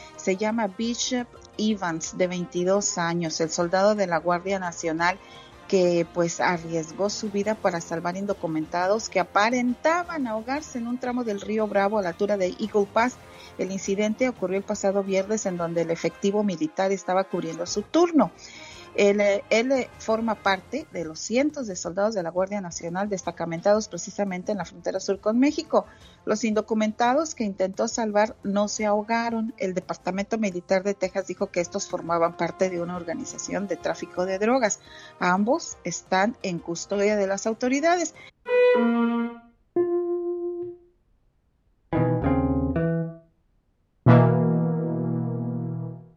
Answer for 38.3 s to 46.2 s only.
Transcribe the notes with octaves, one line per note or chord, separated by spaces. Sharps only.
B4
A#3
F4
B2 D#3 E3
D#2 C#3 C4
E3
B2 E3 A#3